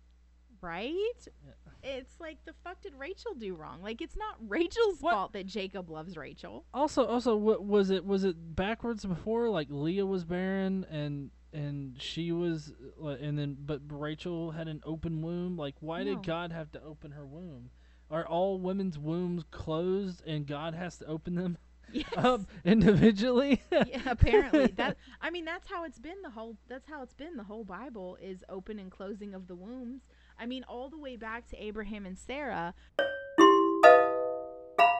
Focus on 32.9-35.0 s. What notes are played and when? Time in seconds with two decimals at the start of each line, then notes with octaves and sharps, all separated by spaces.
32.99 C#5
33.38 E4 G4 C6
33.83 B4 D#5 F5 A5 D#6
34.78 G#4 F5 A#5 B5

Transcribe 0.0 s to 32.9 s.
Right? It's like the fuck did Rachel do wrong? Like it's not Rachel's What? fault that Jacob loves Rachel. Also, also, what was it? Was it backwards before? Like Leah was barren and and she was, uh, and then but Rachel had an open womb. Like, why No. did God have to open her womb? Are all women's wombs closed and God has to open them Yes. up individually? yeah, apparently that I mean that's how it's been the whole that's how it's been the whole Bible is open and closing of the wombs. I mean all the way back to Abraham and Sarah